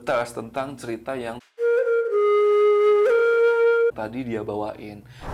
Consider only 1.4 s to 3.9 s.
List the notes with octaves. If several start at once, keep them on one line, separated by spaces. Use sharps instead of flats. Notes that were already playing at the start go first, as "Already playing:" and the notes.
A#4
C5
A#4
A#4
G#4
C5
A#4